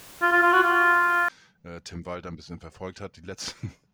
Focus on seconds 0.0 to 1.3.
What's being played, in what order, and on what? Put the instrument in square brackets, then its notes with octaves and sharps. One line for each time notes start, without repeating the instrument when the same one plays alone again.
[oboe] F4
F4
F4
F#4
F4